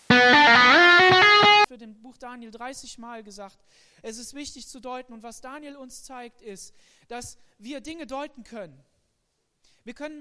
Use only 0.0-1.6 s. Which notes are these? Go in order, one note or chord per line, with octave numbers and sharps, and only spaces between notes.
B3
D4
A#3
B3
F4
F#4
F#4
G#4
G#4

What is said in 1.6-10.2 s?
für den Buch Daniel 30 Mal gesagt, es ist wichtig zu deuten. Und was Daniel uns zeigt, ist, dass wir Dinge deuten können. Wir können